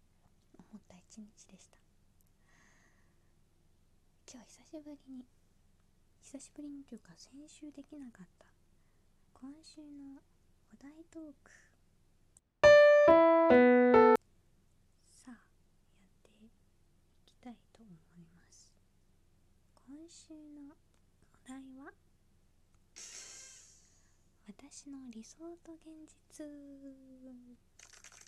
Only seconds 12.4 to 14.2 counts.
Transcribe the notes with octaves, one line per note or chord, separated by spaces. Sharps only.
D5
E4
B3
A4